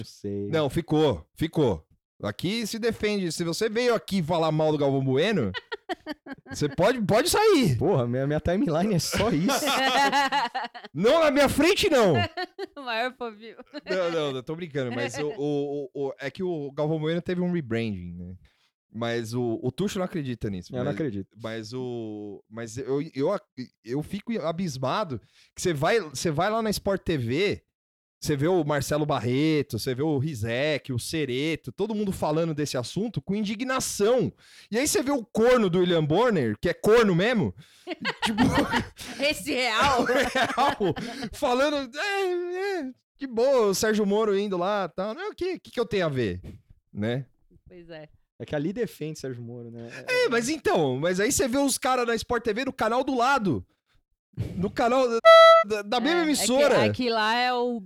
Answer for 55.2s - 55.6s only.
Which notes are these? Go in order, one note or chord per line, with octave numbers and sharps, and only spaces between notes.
E5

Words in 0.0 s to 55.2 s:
não sei. Não, ficou, ficou. Aqui se defende. Se você veio aqui falar mal do Galvão Bueno, você pode, pode sair. Porra, minha, minha timeline é só isso. Não na minha frente, não. o maior fobio. Não, não, eu tô brincando, mas o, o- o- o- é que o Galvão Bueno teve um rebranding, né? Mas o, o Tuxo não acredita nisso. eu não mas, acredito. Mas o. Mas eu, eu, eu fico abismado que você vai, você vai lá na Sport TV, você vê o Marcelo Barreto, você vê o Rizek, o Cereto, todo mundo falando desse assunto com indignação. E aí você vê o corno do William Bonner, que é corno mesmo, tipo, Esse real. real, falando. É, é, que boa, o Sérgio Moro indo lá tal. Não, o que, que, que eu tenho a ver? Né? pois é. É que ali defende Sérgio Moro, né? É, mas então, mas aí você vê os caras na Sport TV no canal do lado. No canal